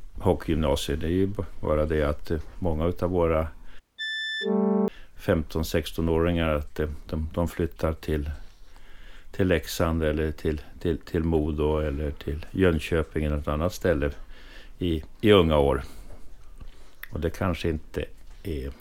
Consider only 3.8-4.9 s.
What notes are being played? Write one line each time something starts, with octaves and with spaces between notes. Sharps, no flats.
A6
G3 A3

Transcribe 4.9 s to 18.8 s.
15-16-åringar, att eh, de, de flyttar till, till Leksand eller till, till, till Modo eller till Jönköping eller något annat ställe i, i unga år. Och det kanske inte är...